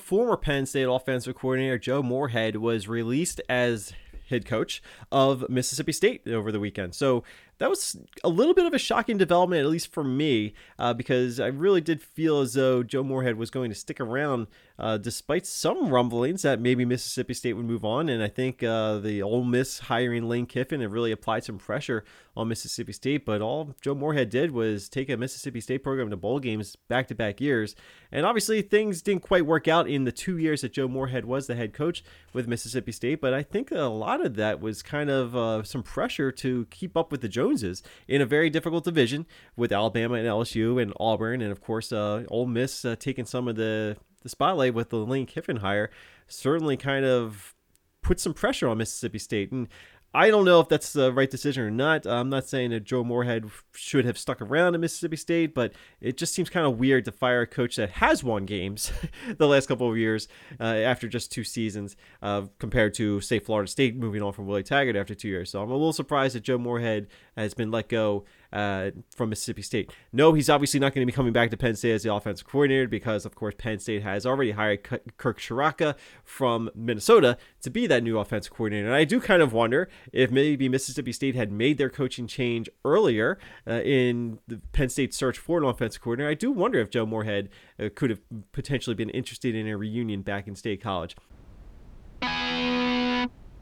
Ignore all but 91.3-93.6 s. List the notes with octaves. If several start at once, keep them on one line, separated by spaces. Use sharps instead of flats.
B3 G#5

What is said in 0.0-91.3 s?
Former Penn State offensive coordinator Joe Moorhead was released as head coach of Mississippi State over the weekend. So that was a little bit of a shocking development, at least for me, uh, because I really did feel as though Joe Moorhead was going to stick around, uh, despite some rumblings that maybe Mississippi State would move on. And I think uh, the Ole Miss hiring Lane Kiffin had really applied some pressure on Mississippi State. But all Joe Moorhead did was take a Mississippi State program to bowl games back to back years. And obviously, things didn't quite work out in the two years that Joe Moorhead was the head coach with Mississippi State. But I think a lot of that was kind of uh, some pressure to keep up with the Joneses in a very difficult division with Alabama and LSU and Auburn, and of course, uh, Ole Miss uh, taking some of the the spotlight with the Lane Kiffin hire. Certainly, kind of put some pressure on Mississippi State. And I don't know if that's the right decision or not. I'm not saying that Joe Moorhead should have stuck around at Mississippi State, but it just seems kind of weird to fire a coach that has won games the last couple of years uh, after just two seasons, uh, compared to, say, Florida State moving on from Willie Taggart after two years. So I'm a little surprised that Joe Moorhead has been let go uh, from Mississippi State. No, he's obviously not going to be coming back to Penn State as the offensive coordinator because, of course, Penn State has already hired Kirk Ciarrocca from Minnesota to be that new offensive coordinator. And I do kind of wonder if maybe Mississippi State had made their coaching change earlier uh, in the Penn State search for an offensive coordinator. I do wonder if Joe Moorhead uh, could have potentially been interested in a reunion back in State College.